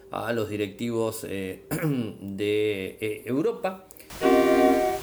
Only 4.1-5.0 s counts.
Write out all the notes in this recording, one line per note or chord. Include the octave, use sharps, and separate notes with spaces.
C4 C#4 F4 G4 A#4 D#5 F#5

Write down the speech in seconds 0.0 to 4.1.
a los directivos eh, de Europa